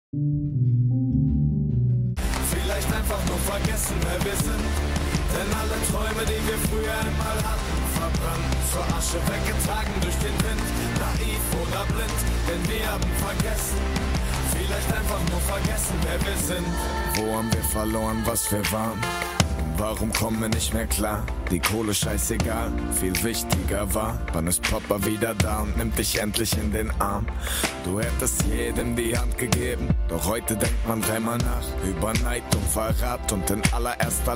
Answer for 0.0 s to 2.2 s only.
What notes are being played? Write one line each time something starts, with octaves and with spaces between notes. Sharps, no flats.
D3
F#1
B2
B2
C4
D2
D2
G3
B1
F#3